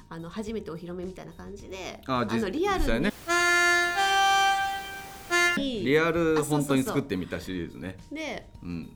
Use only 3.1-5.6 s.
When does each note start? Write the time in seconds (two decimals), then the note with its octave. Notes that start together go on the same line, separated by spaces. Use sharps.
3.29 F4
3.97 G4
5.31 F4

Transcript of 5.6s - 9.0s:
リアル本当に作ってみたシリーズね。でうん。